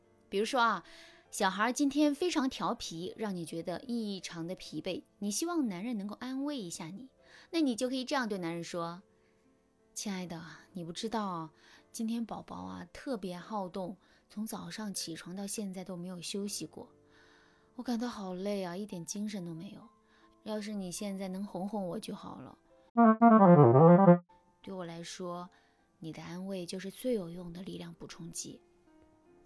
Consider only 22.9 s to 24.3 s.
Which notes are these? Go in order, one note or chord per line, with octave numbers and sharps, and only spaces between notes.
A#3
A3
A#3
A3
G3
F3
D3
A#2
C3
E3
F3
G3
F3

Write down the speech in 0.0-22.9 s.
比如说啊，小孩今天非常调皮，让你觉得异常的疲惫，你希望男人能够安慰一下你，那你就可以这样对男人说：“亲爱的，你不知道，今天宝宝啊特别好动，从早上起床到现在都没有休息过，我感到好累啊，一点精神都没有。要是你现在能哄哄我就好了，